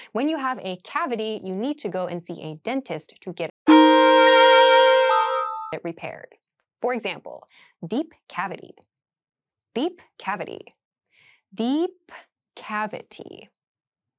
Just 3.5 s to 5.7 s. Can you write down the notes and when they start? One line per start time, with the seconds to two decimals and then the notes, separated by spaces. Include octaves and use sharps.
3.68 D#4 A#4 C5 C6
4.27 A#5 A#6
5.09 A5 D#6 E6